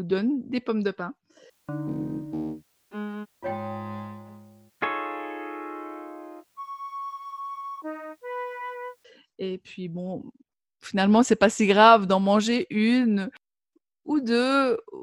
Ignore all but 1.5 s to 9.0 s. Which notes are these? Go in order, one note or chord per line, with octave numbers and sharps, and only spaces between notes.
D3 D#4
F1
D#2
G#3
G#2 G#3 F4 C#5 G5
D#4 F4 G#4 A4 C#5
C#6
D#4
B4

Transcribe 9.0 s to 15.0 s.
Et puis bon, finalement, c'est pas si grave d'en manger une ou deux